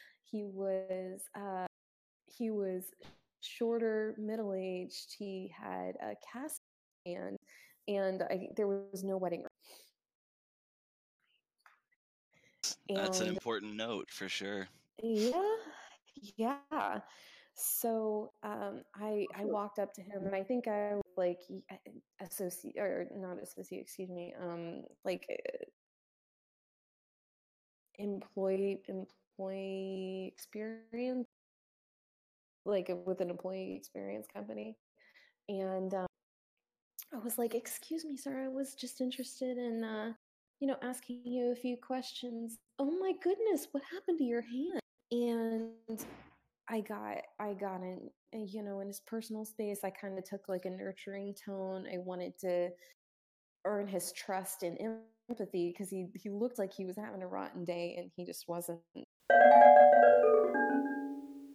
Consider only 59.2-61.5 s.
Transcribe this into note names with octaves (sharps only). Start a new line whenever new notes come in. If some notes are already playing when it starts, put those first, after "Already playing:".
C#5 F5
D5 F#5
F5 G#5
D5 F#5
D5 F#5
C#5 F5
B4 D5
B4
A4
G#4
F#4
D4
C#4
D4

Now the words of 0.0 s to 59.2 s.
He was uh, he was shorter, middle aged. He had a cast hand, and I, there was no wedding. That's an important note for sure. Yeah, yeah. So um, I I walked up to him and I think I like associate or not associate, excuse me, um, like uh employee employee experience, like with an employee experience company, and um, I was like, "Excuse me, sir. I was just interested in, uh, you know, asking you a few questions." Oh my goodness, what happened to your hand? And I got, I got in, uh, you know, in his personal space. I kind of took like a nurturing tone. I wanted to earn his trust and empathy because he he looked like he was having a rotten day and he just wasn't